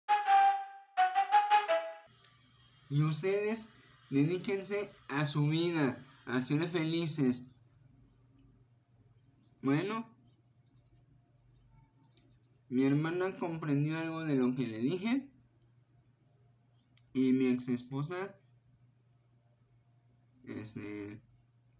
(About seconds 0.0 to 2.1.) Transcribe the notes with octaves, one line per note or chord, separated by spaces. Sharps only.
G#5
G5
F#5
G5
G#5
G#5
E5